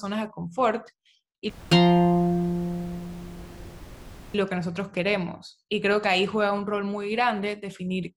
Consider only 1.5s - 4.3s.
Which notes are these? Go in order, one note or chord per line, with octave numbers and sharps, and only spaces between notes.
F3 A#5 C6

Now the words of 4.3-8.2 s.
lo que nosotros queremos. Y creo que ahí juega un rol muy grande definir